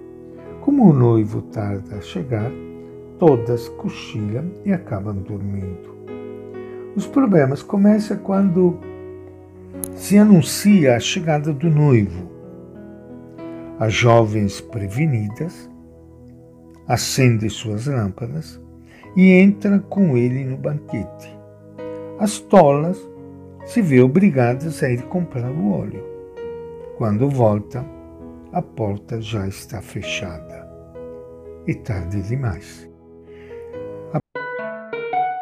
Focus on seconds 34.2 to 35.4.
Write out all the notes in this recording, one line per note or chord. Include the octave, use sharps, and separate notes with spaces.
B4
A3
A#4
F#5